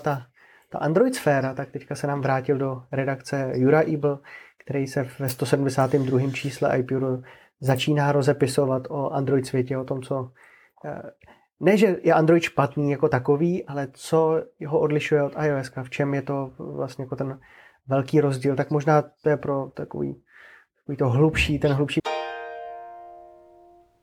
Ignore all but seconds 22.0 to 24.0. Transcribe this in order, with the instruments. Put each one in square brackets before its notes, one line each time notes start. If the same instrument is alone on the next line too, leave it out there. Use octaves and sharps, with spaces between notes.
[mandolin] F4 A#4 D#5 G5